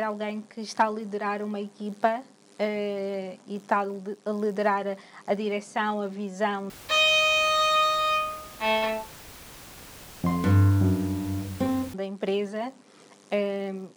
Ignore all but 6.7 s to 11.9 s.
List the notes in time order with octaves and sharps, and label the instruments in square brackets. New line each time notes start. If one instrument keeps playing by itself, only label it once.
[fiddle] D#5
A3
[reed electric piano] F2 C6
[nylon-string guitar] G2
[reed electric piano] F#2
[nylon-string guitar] C4